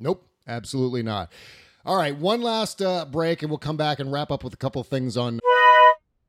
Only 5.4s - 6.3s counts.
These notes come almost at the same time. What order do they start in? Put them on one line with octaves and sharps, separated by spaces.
B4 B5 D#5